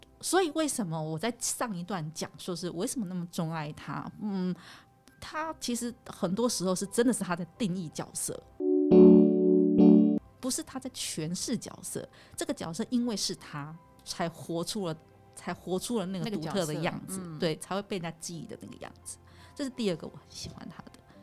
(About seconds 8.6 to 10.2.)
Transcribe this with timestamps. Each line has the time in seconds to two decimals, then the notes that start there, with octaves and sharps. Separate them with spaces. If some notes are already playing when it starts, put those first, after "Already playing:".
Already playing: D4 F#4
8.91 F#3 A3 D4 F#4
9.78 F#3 A3 D4 F#4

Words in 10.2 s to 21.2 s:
不是他在诠释角色。这个角色因为是他才活出了，才活出了那个独特的样子，嗯、对，才会被人家记忆的那个样子。这是第二个我很喜欢他的，